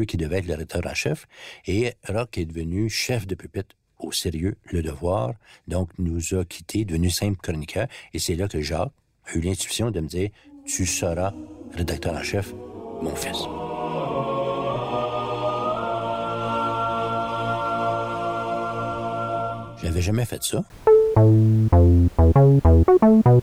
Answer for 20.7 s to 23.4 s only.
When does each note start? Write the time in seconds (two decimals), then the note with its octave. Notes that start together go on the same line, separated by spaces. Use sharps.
20.87 A4
21.16 A2
21.72 F2
22.19 E2
22.36 C#3
22.65 E2
22.88 F#4
23.02 A3
23.26 B2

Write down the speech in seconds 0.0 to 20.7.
qui devait être le rédacteur en chef. Et Rock est devenu chef de pupitre au sérieux, le devoir, donc nous a quittés, devenu simple chroniqueur, et c'est là que Jacques, a eu l'intuition de me dire, tu seras rédacteur en chef, mon fils. J'avais jamais fait ça